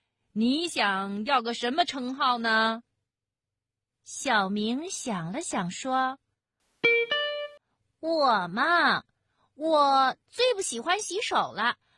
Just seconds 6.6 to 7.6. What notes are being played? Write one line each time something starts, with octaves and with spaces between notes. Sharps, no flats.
A#4
D5